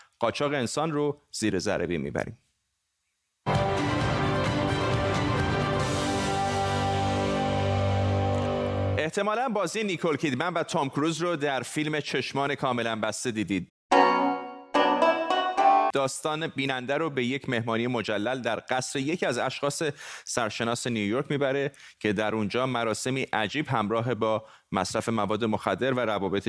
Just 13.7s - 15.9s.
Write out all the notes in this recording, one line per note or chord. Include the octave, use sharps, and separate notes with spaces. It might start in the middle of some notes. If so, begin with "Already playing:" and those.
B2 F#3 B3 C#4
B2 F#3 B3 D4
E4
F#4
D3 A3 G4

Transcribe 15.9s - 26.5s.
داستان بیننده رو به یک مهمانی مجلل در قصر یکی از اشخاص سرشناس نیویورک می‌بره که در اونجا مراسمی عجیب همراه با مصرف مواد مخدر و روابط